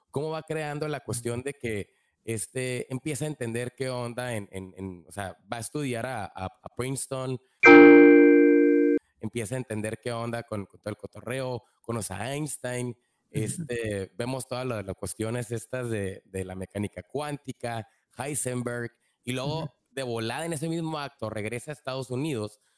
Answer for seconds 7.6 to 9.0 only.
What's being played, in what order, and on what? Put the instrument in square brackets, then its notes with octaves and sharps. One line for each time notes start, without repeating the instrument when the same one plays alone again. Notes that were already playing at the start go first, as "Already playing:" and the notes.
[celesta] D4 F4 A#4 G6 C7 D7